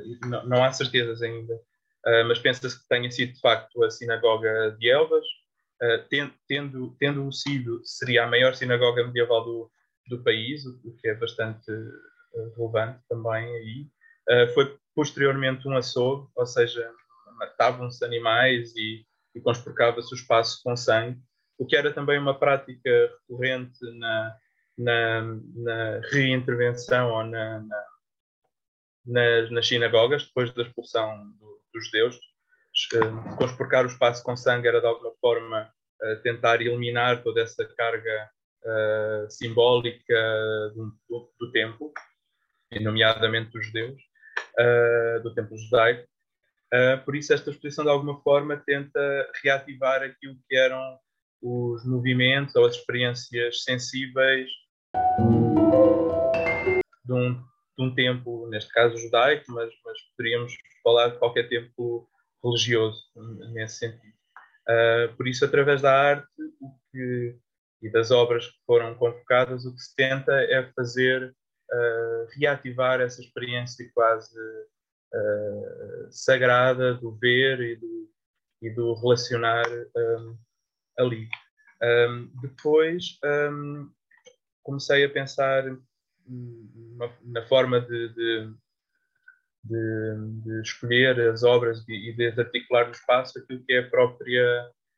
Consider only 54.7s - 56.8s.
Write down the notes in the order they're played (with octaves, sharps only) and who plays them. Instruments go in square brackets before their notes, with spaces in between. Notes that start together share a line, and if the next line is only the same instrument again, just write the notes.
[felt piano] F#5
A#2
D#3
E4
C5
B4
E5
E7
C7
F#4